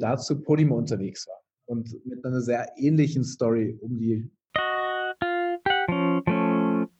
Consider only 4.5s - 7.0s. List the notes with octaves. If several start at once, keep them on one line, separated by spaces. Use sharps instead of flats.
F#4 D#5
F4
G4 F#5
F3 C#4
F3 A3 C#4